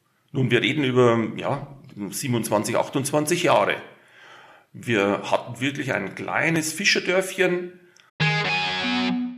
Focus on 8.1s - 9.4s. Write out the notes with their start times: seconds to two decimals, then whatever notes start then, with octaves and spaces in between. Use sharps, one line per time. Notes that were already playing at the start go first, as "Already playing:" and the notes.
8.21 D#3 G#3
8.45 F#2 G#5
8.84 B3